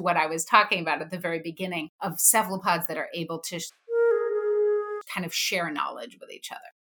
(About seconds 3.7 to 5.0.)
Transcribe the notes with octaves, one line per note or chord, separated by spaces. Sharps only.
A#4
G#4
G#4